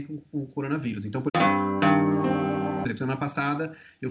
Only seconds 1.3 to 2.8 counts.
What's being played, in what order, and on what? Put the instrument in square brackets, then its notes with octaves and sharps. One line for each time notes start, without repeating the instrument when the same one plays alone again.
[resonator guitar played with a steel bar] F2
[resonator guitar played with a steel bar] G2 [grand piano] C4
[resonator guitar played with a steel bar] G2 [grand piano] D#3
[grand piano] C4